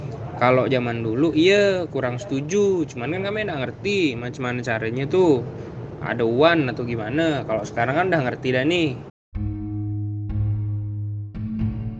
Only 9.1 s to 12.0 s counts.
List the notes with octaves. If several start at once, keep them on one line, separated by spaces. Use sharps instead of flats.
G#2
G#2
A2 A3
A2 D3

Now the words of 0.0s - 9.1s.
Kalau zaman dulu iya kurang setuju, cuman kan kami nggak ngerti macam mana caranya tuh. Ada uan atau gimana? Kalau sekarang kan udah ngerti dah nih.